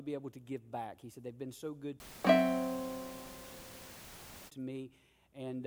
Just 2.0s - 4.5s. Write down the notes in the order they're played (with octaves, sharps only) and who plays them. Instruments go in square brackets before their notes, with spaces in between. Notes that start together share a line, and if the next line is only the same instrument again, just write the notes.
[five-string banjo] F#3 C4 E5